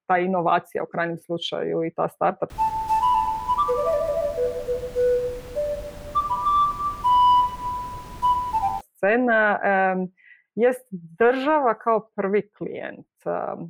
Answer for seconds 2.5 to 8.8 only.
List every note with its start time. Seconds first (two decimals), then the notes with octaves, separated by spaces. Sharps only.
2.59 A5
2.89 A5
3.02 B5
3.15 A5
3.48 B5
3.58 D6
3.68 B4
3.77 D5
3.85 E5
3.93 D5
4.01 E5
4.08 D5
4.16 E5
4.23 D5
4.37 B4
4.67 B4
4.96 B4
5.56 D5
6.15 D6
6.30 B5
6.45 D6
7.04 B5
8.23 B5
8.53 A5
8.62 G5